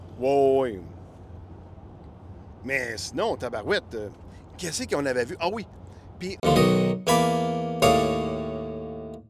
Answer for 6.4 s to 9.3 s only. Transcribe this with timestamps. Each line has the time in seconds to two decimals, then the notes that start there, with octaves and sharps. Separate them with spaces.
6.43 D#2 D3 F3
6.56 B1 D#3 F#3 D#5
7.07 E2 A#3 G#5 A5 B5 D6
7.82 D#2 A2 G#4 C#5 D5 F5